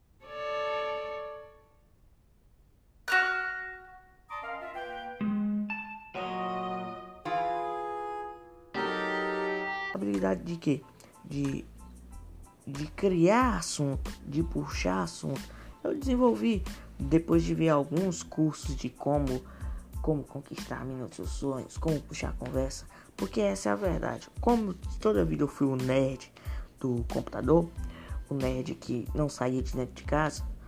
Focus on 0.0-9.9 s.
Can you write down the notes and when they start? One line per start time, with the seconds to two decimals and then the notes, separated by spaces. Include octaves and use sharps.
0.25 A4 C#5 D5
3.08 F#4 F6 F#6
4.30 D5 A5 A#5 C6 D6 D#6
4.42 C#4 A#4 D#5 F5
4.61 F4 E5
4.75 A#3 B4 G5
5.21 G#3
5.70 A5
6.15 A#2 F#3 F#4 C#5 D#5
7.25 E3 F4 G#4
8.76 F#3 D#4 G4 A4 A#4 D#5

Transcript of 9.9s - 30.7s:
habilidade de quê? De, de criar assunto, de puxar assunto eu desenvolvi depois de ver alguns cursos de como como conquistar minutos seus sonhos, como puxar conversa, porque essa é a verdade. Como toda a vida eu fui o nerd do computador, o nerd que não saía de dentro de casa,